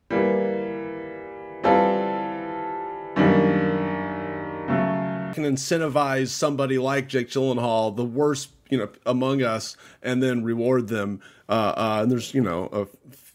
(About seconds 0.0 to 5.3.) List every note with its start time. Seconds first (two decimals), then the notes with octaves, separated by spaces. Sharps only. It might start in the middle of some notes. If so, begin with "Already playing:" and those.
0.10 E3 G3 A#3
1.64 E3 G3 C4 F4 A4
3.16 F#2 D#3 G3 A#3 D4
4.68 C#3 F#3 A3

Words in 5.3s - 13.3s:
can incentivize somebody like Jake Gyllenhaal, the worst you know among us, and then reward them. Uh, uh, and there's you know